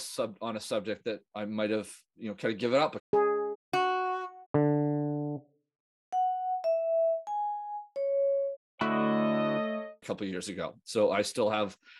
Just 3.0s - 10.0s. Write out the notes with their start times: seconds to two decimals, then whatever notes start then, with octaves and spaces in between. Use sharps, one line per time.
3.13 G#4
3.73 F#4
4.54 D3
6.13 F#5
6.64 E5
7.27 G#5
7.96 C#5
8.81 D3 A3 E4 F#4 A4 C#5 D#5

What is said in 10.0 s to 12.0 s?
couple years ago. So I still have